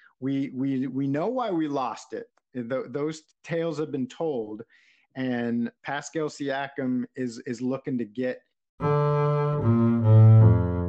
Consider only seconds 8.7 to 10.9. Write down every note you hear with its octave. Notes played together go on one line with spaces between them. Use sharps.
D3
A#2
A2
F2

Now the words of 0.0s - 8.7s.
We we we know why we lost it. Th- those tales have been told, and Pascal Siakam is is looking to get